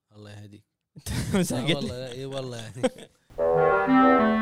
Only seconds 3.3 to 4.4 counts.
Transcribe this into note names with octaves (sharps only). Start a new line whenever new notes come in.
E2
D#3
G3
C4
E2
A3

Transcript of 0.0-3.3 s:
الله يهديك. والله إي والله يعني.